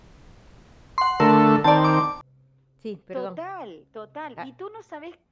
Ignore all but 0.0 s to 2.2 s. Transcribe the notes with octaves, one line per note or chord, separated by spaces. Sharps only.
F#5 C6
D3 A3 A4 A#4
D#3 C4 D5 A5
D6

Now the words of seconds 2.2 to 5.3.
Sí, perdón. Total, total. Ah. Y tú no sabes